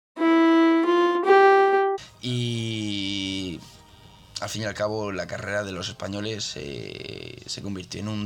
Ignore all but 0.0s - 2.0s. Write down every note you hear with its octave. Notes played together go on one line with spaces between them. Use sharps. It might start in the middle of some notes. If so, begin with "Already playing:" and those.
E4
F4
G4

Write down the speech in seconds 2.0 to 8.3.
Y al fin y al cabo la carrera de los españoles eh, se convirtió en un